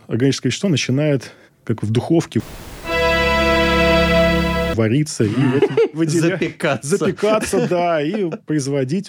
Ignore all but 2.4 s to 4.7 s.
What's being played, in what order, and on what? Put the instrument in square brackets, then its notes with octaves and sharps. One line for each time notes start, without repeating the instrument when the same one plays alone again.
[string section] C#2 F3 E4 B4 E5